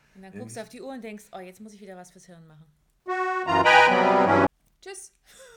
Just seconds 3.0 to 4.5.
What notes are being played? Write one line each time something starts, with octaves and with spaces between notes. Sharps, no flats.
F#4
F#2 E3 F4 A#5
B4 D#5 G5 G#5 A#5 B5
C3 F#3 G3 B3
G2 E3 F#3 C#4